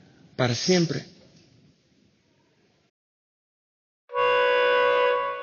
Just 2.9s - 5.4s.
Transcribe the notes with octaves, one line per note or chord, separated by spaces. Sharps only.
B4 C#5